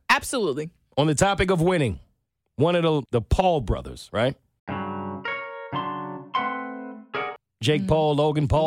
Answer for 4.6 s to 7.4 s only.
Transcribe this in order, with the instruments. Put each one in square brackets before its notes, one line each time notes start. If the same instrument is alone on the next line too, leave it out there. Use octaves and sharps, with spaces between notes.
[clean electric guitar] G2 C#3 F#3
A#4 C#5
C#3 F#3 D4 C6
A3 C4 B4 F#5 C6
G#4 A#4 D5 E5 F#5